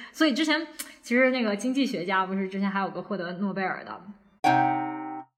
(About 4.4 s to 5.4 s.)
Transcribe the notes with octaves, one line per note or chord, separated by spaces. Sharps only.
C3 D#4 C#5 F#5 G5